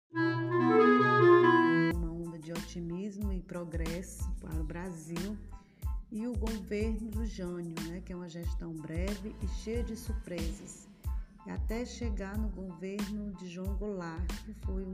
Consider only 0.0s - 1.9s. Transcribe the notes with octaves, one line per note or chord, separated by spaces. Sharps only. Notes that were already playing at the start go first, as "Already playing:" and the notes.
B2 E4
B2
F4
B3 E4
A4
B3 G#4
B2 G#4
B2 F4
B3 E4
E3